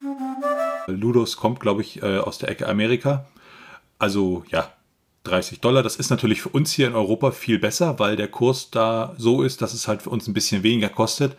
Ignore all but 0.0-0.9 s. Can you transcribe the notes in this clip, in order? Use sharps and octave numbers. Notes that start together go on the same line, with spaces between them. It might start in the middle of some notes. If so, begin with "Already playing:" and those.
C#4
C4
D5
E5